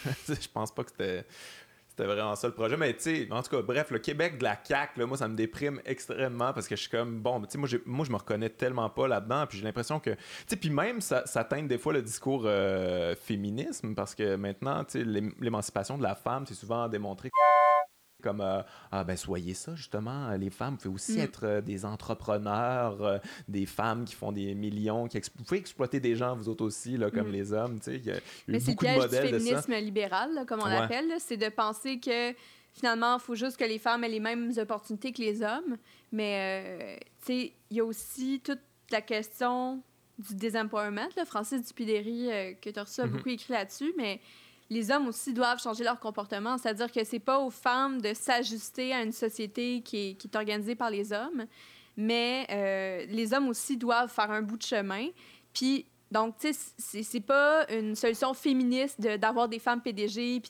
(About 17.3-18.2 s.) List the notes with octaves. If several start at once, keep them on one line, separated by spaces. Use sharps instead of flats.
D5 F#5 C6